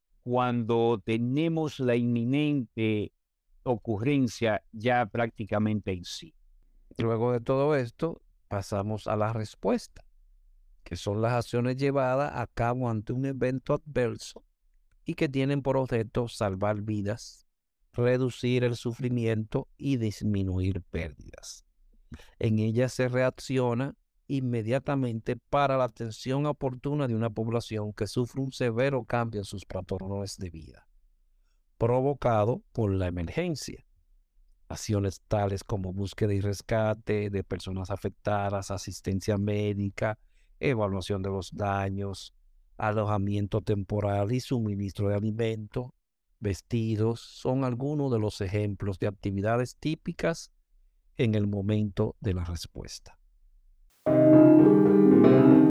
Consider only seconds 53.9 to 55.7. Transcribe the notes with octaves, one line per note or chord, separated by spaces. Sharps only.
C3 D#3 D#5
D#4
C#3 F3
D#4
D#3 G3
G#4
D#3 G3 G#4
C4
A#2
C3 C4
C#3
D#4
D#3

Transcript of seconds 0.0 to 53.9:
cuando tenemos la inminente ocurrencia ya prácticamente en sí. Luego de todo esto, pasamos a la respuesta, que son las acciones llevadas a cabo ante un evento adverso y que tienen por objeto salvar vidas, reducir el sufrimiento y disminuir pérdidas. En ellas se reacciona inmediatamente para la atención oportuna de una población que sufre un severo cambio en sus patrones de vida, provocado por la emergencia. Acciones tales como búsqueda y rescate de personas afectadas, asistencia médica, evaluación de los daños, alojamiento temporal y suministro de alimentos, vestidos, son algunos de los ejemplos de actividades típicas en el momento de la respuesta.